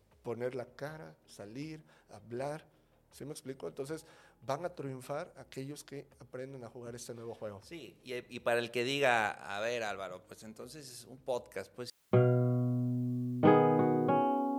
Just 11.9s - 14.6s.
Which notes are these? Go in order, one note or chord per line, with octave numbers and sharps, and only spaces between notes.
B2 F5
D#3 B3 G#4
F#4
C#4